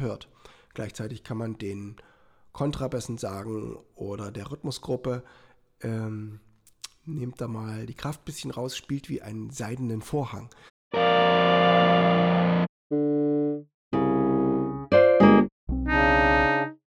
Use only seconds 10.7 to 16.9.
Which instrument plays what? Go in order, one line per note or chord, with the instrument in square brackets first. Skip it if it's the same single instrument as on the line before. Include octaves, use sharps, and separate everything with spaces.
[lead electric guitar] F2 A#4 [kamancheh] D5 F5
[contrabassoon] D3
[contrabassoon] C2 [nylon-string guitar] C#3
[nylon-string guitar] F4 C5 D5
[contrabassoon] G1 [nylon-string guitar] G#3 A#3
[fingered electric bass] B1 C4
[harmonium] C#3 D4 [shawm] D#4